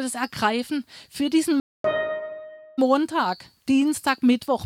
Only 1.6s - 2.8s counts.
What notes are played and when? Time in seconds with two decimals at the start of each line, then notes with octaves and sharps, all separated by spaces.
1.84 D#5